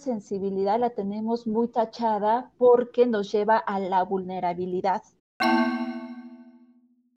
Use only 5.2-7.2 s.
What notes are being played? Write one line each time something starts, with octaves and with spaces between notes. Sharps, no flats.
A#3 B3 E4 E5 A5 C#6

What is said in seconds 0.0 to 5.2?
sensibilidad la tenemos muy tachada porque nos lleva a la vulnerabilidad.